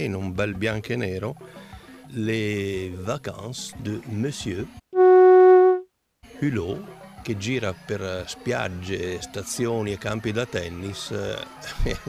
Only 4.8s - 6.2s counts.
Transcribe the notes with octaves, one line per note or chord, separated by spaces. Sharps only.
F#4